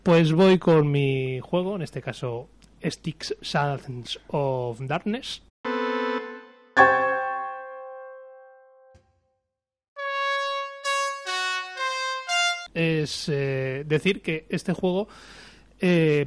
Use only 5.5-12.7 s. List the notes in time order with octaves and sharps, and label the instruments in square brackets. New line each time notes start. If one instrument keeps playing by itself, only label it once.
[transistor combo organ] B3 C4 A4
[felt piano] C5 G5 C#6 G#6 A6
[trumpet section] C#5
C#5
F#4
C5
F5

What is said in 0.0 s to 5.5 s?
pues voy con mi juego, en este caso Sticks Sands of Darkness.